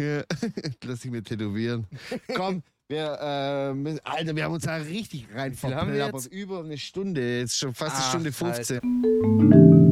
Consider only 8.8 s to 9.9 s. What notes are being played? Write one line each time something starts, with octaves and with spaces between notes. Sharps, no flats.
B3
A4
G#2 A3
C#3 G#3 A#3 D4 D#4
E3 C#4 G4
B2 D3